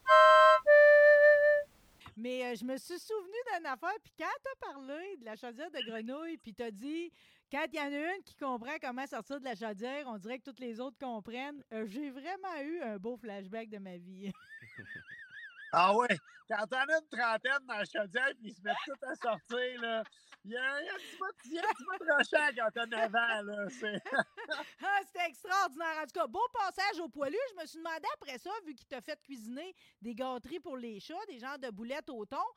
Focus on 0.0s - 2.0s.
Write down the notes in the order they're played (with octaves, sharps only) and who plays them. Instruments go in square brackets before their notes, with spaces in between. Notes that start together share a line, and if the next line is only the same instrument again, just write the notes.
[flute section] D#5 C6 E6 G6
D5